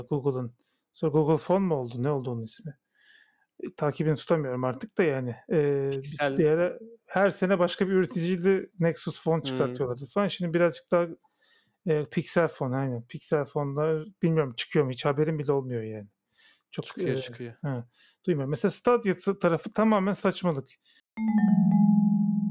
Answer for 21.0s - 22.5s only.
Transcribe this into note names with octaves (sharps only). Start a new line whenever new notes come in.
A3
G#3
F#3
E3
G#3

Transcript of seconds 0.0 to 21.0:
Google'ın. Sonra Google Phone mu oldu? Ne oldu onun ismi? E, takibini tutamıyorum artık da yani. E, biz Pixel. bir ara her sene başka bir üreticiyle Nexus Phone Hmm. çıkartıyorlardı falan. Şimdi birazcık daha e, Pixel Phone aynen. Pixel Phone'lar bilmiyorum çıkıyor mu hiç haberim bile olmuyor yani. Çok Çıkıyor e, çıkıyor. Ha, duymuyorum. Mesela Stadia tarafı tamamen saçmalık.